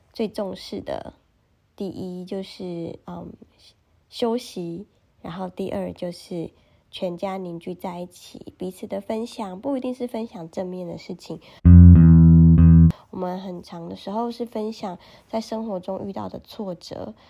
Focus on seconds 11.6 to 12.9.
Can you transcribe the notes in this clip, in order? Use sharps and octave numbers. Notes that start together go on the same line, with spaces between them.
F2
E2
E2